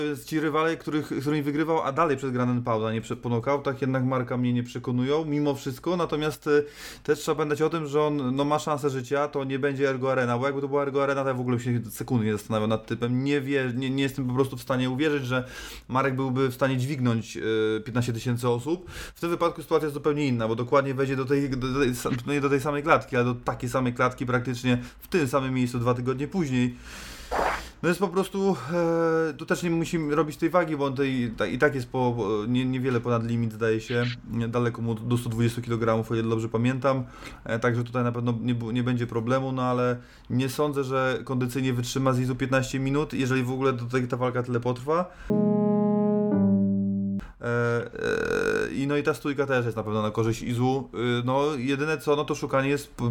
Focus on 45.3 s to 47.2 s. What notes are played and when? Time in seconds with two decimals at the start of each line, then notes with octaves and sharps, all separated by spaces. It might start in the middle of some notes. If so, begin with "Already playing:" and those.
Already playing: C3 F3 G#3 A#3 D#4
46.32 G#2 G3 D4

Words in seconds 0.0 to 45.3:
Jest ci rywale, których, którymi wygrywał, a dalej przez Grand Pound, a nie przed po knockoutach, jednak Marka mnie nie przekonują, mimo wszystko. Natomiast e, też trzeba pamiętać o tym, że on no, ma szansę życia, to nie będzie Ergo Arena, bo jakby to była Ergo Arena, to ja w ogóle się sekundy nie zastanawiał nad typem. Nie, wie, nie, nie jestem po prostu w stanie uwierzyć, że Marek byłby w stanie dźwignąć e, 15 tysięcy osób. W tym wypadku sytuacja jest zupełnie inna, bo dokładnie wejdzie do tej, do, nie do tej samej klatki, ale do takiej samej klatki praktycznie w tym samym miejscu dwa tygodnie później. No jest po prostu, e, tu też nie musimy robić tej wagi, bo on tej, ta, i tak jest po, nie, niewiele ponad limit zdaje się, daleko mu do 120 kg, o ile dobrze pamiętam, e, także tutaj na pewno nie, nie będzie problemu, no ale nie sądzę, że kondycyjnie wytrzyma Izu 15 minut, jeżeli w ogóle do tej ta walka tyle potrwa.